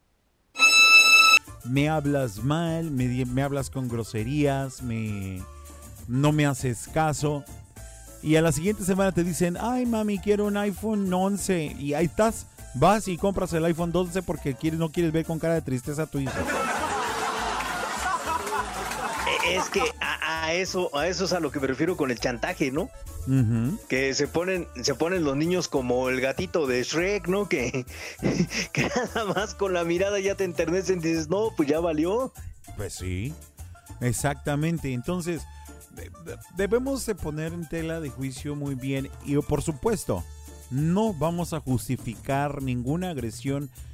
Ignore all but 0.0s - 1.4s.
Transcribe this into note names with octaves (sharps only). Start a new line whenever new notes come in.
E6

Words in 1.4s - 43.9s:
me hablas mal, me, me hablas con groserías, me, no me haces caso. Y a la siguiente semana te dicen, ay mami, quiero un iPhone 11. Y ahí estás, vas y compras el iPhone 12 porque quieres, no quieres ver con cara de tristeza a tu hijo. E- Es que a, a eso, a eso es a lo que me refiero con el chantaje, ¿no? Que se ponen, se ponen los niños como el gatito de Shrek, ¿no? Que, que nada más con la mirada ya te enternecen y dices, no, pues ya valió. Pues sí, exactamente. Entonces, de- de- debemos de poner en tela de juicio muy bien y por supuesto, no vamos a justificar ninguna agresión